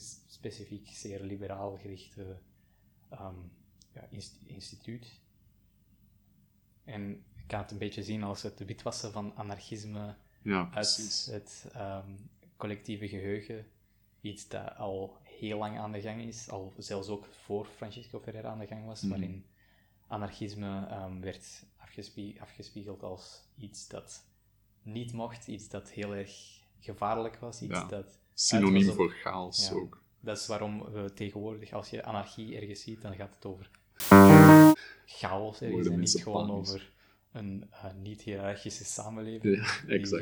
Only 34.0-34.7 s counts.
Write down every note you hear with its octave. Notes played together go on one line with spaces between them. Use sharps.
G2
D#3
D#4